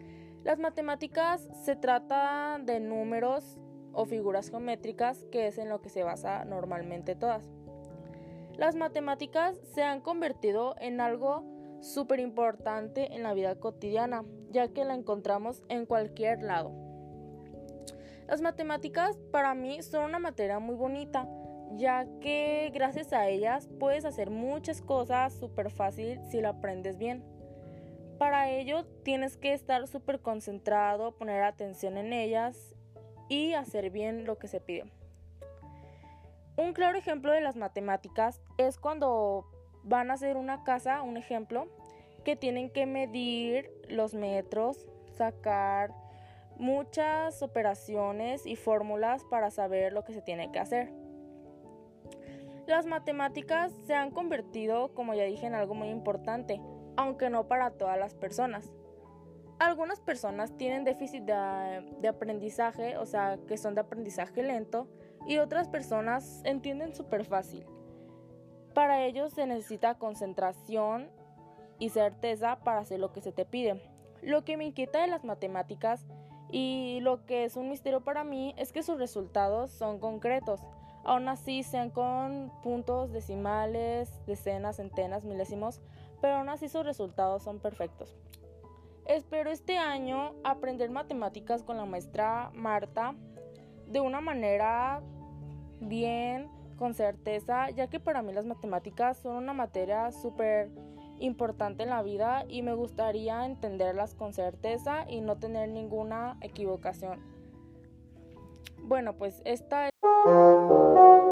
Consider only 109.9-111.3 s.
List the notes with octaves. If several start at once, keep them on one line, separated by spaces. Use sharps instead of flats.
G#4
F3
D#2
F#4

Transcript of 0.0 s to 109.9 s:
Las matemáticas se trata de números o figuras geométricas, que es en lo que se basa normalmente todas. Las matemáticas se han convertido en algo súper importante en la vida cotidiana, ya que la encontramos en cualquier lado. Las matemáticas para mí son una materia muy bonita, ya que gracias a ellas puedes hacer muchas cosas súper fácil si lo aprendes bien. Para ello tienes que estar súper concentrado, poner atención en ellas y hacer bien lo que se pide. Un claro ejemplo de las matemáticas es cuando van a hacer una casa, un ejemplo, que tienen que medir los metros, sacar muchas operaciones y fórmulas para saber lo que se tiene que hacer. Las matemáticas se han convertido, como ya dije, en algo muy importante, aunque no para todas las personas. Algunas personas tienen déficit de, aprendizaje, o sea, que son de aprendizaje lento, y otras personas entienden súper fácil. Para ellos se necesita concentración y certeza para hacer lo que se te pide. Lo que me inquieta de las matemáticas y lo que es un misterio para mí es que sus resultados son concretos. Aún así sean con puntos decimales, decenas, centenas, milésimos, pero aún así sus resultados son perfectos. Espero este año aprender matemáticas con la maestra Marta de una manera bien, con certeza, ya que para mí las matemáticas son una materia súper importante en la vida y me gustaría entenderlas con certeza y no tener ninguna equivocación. Bueno, pues esta